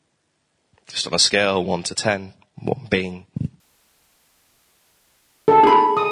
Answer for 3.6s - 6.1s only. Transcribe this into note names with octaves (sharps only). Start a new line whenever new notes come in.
A4
G#4 B5
D#6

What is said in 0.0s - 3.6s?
Just on a scale 1 to 10, 1 being